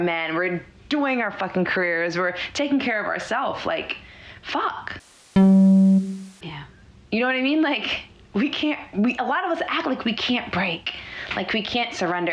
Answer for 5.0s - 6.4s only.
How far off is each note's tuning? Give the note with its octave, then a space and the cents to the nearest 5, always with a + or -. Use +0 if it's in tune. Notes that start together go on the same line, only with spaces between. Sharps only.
G3 -35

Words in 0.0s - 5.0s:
men, we're doing our fucking careers, we're taking care of ourselves. Like, fuck.